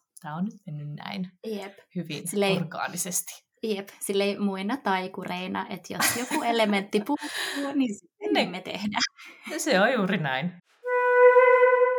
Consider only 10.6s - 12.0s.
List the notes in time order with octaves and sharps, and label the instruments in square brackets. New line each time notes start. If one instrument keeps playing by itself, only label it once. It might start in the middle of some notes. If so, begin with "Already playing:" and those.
[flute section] B4